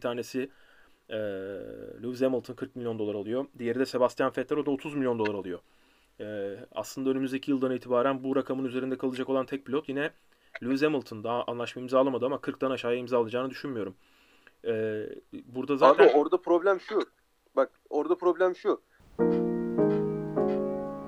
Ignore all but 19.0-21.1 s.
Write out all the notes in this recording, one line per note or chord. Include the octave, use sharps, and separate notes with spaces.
F3 A#3 D#4 A#4
D#3 G#3 D#4 G#4
G#3 C#4 F#4 C#5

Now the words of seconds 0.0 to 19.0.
Bir tanesi e, Lewis Hamilton 40 milyon dolar alıyor. Diğeri de Sebastian Vettel o da 30 milyon dolar alıyor. E, aslında önümüzdeki yıldan itibaren bu rakamın üzerinde kalacak olan tek pilot yine Lewis Hamilton daha anlaşma imzalamadı ama 40'tan aşağıya imzalayacağını düşünmüyorum. Ee, burada zaten Abi orada problem şu. Bak orada problem şu.